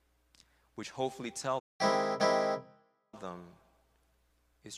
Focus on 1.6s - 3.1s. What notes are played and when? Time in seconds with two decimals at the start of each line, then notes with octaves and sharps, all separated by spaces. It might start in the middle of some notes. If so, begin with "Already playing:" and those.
1.80 D#3 G#3 C4 E4 G4
2.20 D#3 G#3 C4 E4 G4